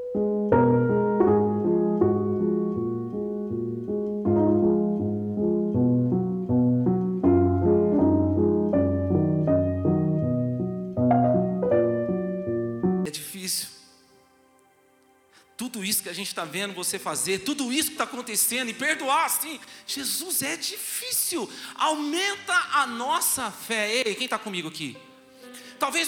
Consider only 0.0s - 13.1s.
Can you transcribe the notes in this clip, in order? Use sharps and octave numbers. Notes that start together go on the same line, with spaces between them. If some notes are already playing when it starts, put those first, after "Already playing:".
Already playing: B4
G#3
B2 A#4
G#3
F#4
G#2 G#4
F3 G#3
G#2 F#4
F3 G#3
A#2
G#3
A#2
G#3
G#2 F4
D#4
F4
F3 G#3
G#2
F3 G#3
B2
F#3
B2
F#3
F#2 F4
F3 G#3
D4
F#2 D#4
F3 G#3
F#2 D5
D#3 F#3
F#2 D#5
D#3 F#3
B2
F#3
B2 D#5
F5
D#5
F#3
B4
A#2 D5
F#3
A#2
F#3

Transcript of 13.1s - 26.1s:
é difícil. Tudo isso que a gente está vendo você fazer, tudo isso que está acontecendo e perdoar, sim, Jesus é difícil. Aumenta a nossa fé. Ei, quem está comigo aqui? Talvez